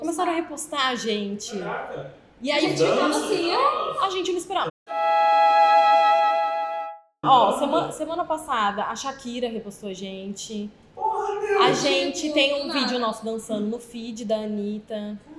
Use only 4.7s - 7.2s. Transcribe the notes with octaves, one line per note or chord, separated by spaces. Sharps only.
E5 G#5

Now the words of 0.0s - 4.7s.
Começaram a repostar, gente. Caraca! E A aí Dança, assim, a gente não esperava.